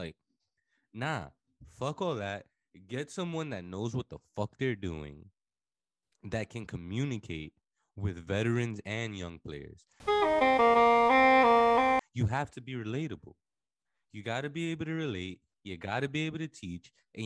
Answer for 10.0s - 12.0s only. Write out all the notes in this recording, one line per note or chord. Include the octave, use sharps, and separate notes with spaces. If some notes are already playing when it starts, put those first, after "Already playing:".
G#4
D#4
C4
A#3
A#3
C4
A#3
C4